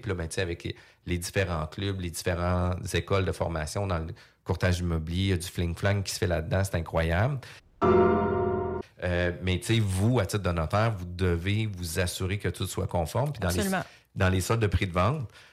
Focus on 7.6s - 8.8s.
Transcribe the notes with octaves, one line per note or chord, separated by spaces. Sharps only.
F1 G#2 F#3 F4 D6 E6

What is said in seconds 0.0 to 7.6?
Puis là, ben, tu sais, avec les- les différents clubs, les différentes écoles de formation dans le courtage immobilier, il y a du fling-flang qui se fait là-dedans, c'est incroyable.